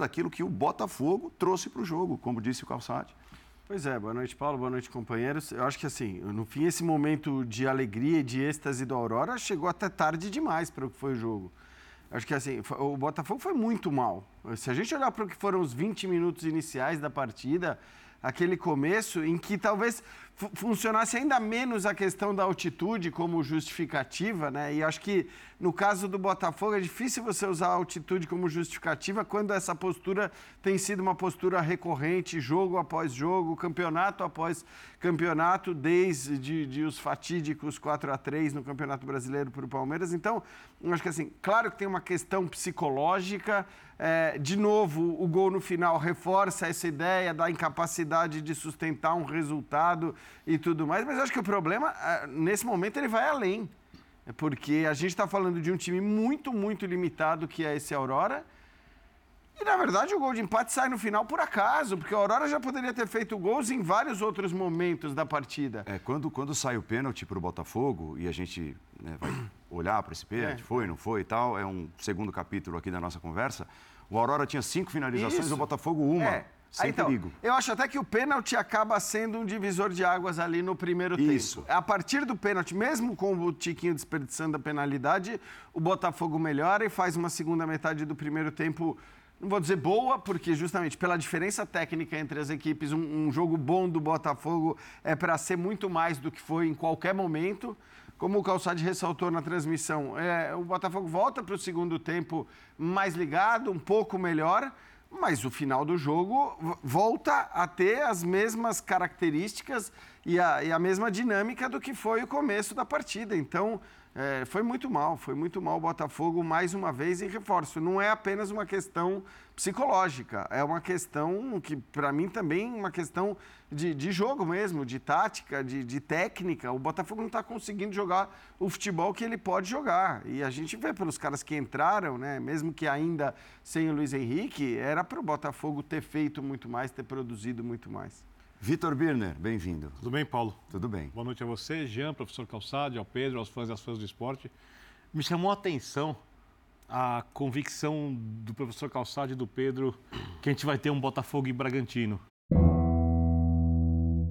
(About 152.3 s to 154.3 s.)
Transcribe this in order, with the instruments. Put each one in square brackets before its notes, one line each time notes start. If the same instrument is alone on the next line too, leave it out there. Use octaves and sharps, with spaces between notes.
[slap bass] E2 E3